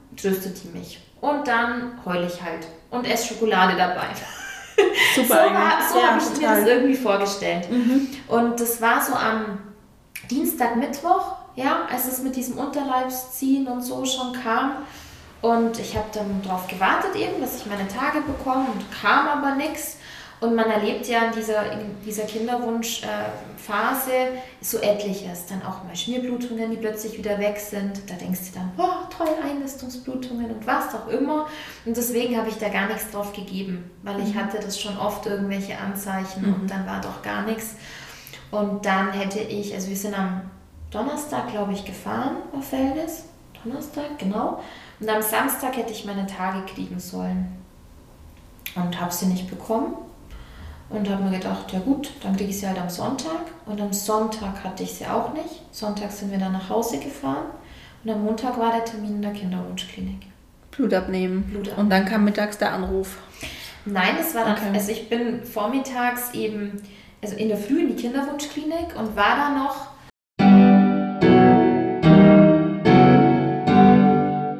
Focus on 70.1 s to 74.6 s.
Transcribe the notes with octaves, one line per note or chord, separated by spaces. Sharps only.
G3 B3 D4 G4
B2 F#3 B3 E4 A4
E3 G3 A#3 D#4
C#3 F#3 B3 E4 A4
D3 G3 B3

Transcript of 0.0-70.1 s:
tröstet die mich. Und dann heule ich halt. Und esse Schokolade dabei. Super. so so ja, habe ich mir das irgendwie vorgestellt. Mhm. Und das war so am Dienstag, Mittwoch, ja, als es mit diesem Unterleibsziehen und so schon kam. Und ich habe dann darauf gewartet eben, dass ich meine Tage bekomme und kam aber nichts. Und man erlebt ja in dieser, in dieser Kinderwunschphase äh, so etliches. Dann auch mal Schmierblutungen, die plötzlich wieder weg sind. Da denkst du dann, oh, toll, Einnistungsblutungen und was auch immer. Und deswegen habe ich da gar nichts drauf gegeben, weil ich mhm. hatte das schon oft irgendwelche Anzeichen mhm. und dann war doch gar nichts. Und dann hätte ich, also wir sind am Donnerstag, glaube ich, gefahren auf Wellness. Donnerstag, genau. Und am Samstag hätte ich meine Tage kriegen sollen. Und habe sie nicht bekommen. Und habe mir gedacht, ja gut, dann kriege ich sie halt am Sonntag. Und am Sonntag hatte ich sie auch nicht. Sonntag sind wir dann nach Hause gefahren. Und am Montag war der Termin in der Kinderwunschklinik. Blut abnehmen. Blut abnehmen. Und dann kam mittags der Anruf. Nein, es war dann, okay. also ich bin vormittags eben, also in der Früh in die Kinderwunschklinik und war da noch